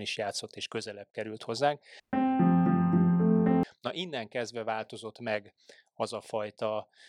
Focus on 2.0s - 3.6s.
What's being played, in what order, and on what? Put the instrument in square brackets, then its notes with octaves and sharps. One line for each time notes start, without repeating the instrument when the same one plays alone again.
[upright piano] C4
F3
F3
F3
A3
C4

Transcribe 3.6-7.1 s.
na innen kezdve változott meg az a fajta